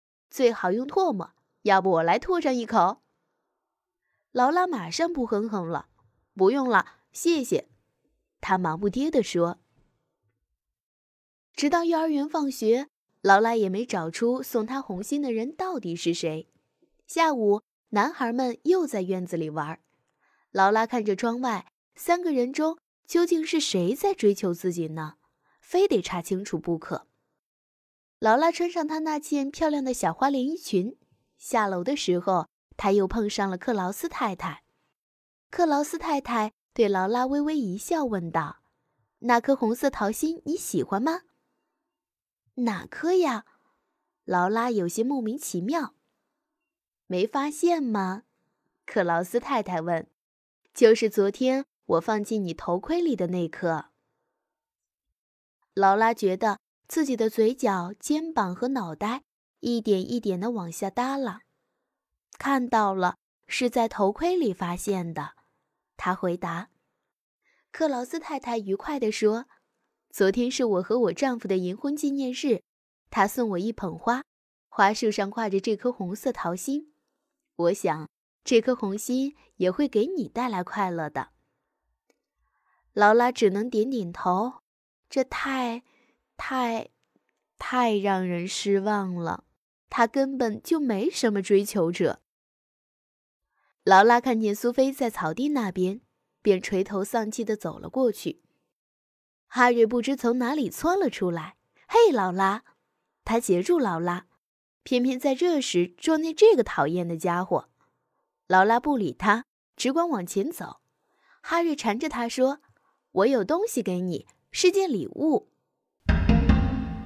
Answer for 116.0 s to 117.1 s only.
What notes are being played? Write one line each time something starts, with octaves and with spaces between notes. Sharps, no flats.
G3
A#3
C4